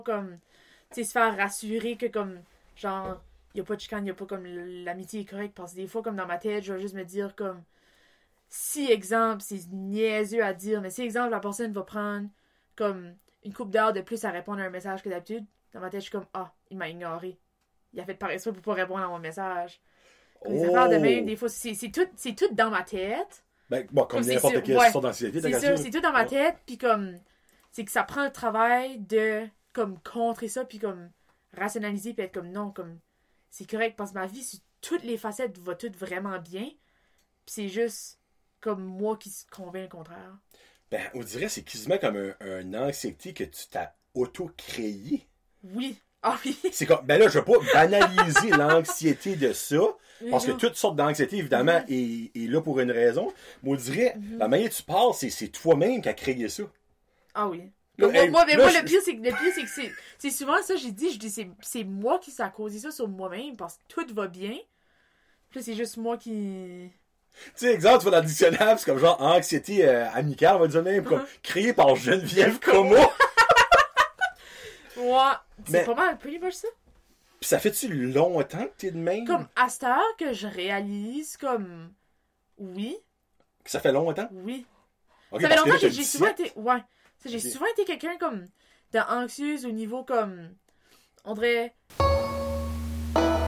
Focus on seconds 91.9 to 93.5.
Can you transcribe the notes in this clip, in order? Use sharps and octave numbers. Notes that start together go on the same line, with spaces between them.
D#2 C#5
E4 B4